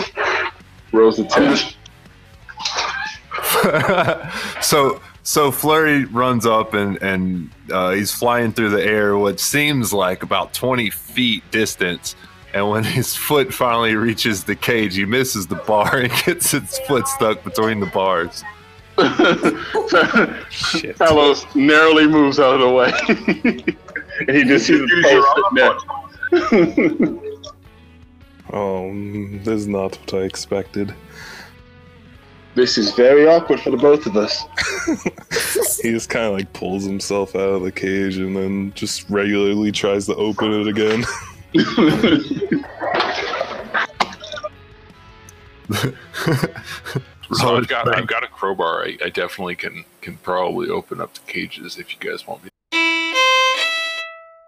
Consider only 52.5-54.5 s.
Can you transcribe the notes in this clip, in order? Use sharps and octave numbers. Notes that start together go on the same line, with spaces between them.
E4
C5
E5